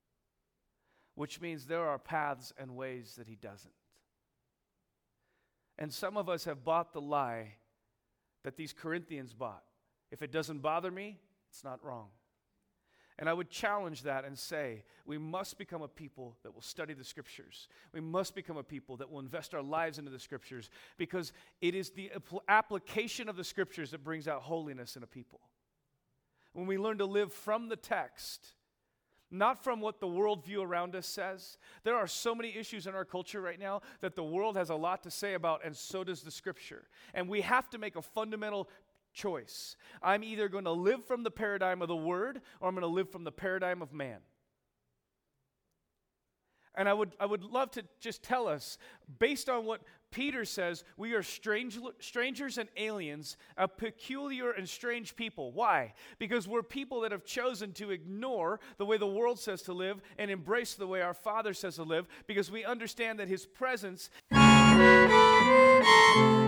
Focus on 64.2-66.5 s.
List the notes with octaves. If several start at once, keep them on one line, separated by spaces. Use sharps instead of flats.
D2 C#3 G#5 C#6 F6
F#4 B4 C#5
A4 B4 B5 D6
B3 C5
A4 A#5 C6 C#6
C3 A3 A4